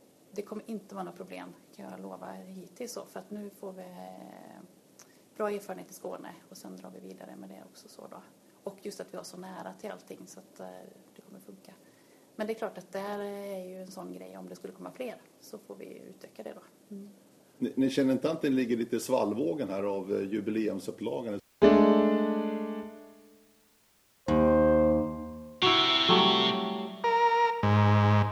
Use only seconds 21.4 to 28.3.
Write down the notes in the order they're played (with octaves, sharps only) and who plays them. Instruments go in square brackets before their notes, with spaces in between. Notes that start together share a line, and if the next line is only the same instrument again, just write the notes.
[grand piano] G#3 A3 D4
[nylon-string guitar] D#2 [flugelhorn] C5
[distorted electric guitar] C3 [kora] E4 F#4
[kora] F#3 G3 A3
[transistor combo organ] A#4
G#2